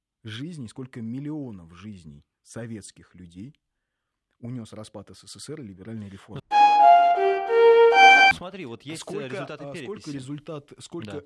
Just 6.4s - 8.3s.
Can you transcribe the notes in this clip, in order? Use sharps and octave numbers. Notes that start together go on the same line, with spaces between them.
G#5
F5
G4
A#4
G5